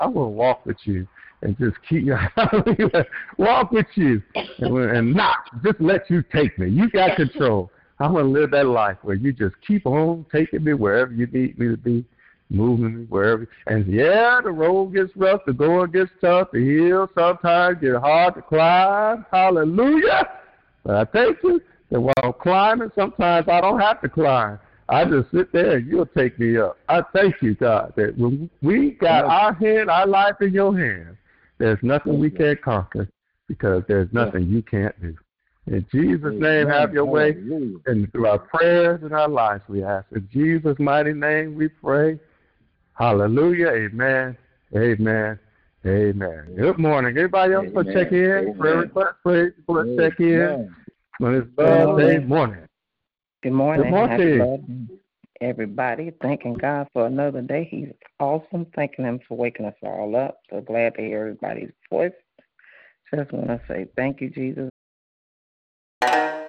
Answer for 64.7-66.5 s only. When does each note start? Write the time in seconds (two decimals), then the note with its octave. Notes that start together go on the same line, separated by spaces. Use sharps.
66.02 B2
66.07 F#3
66.13 D#3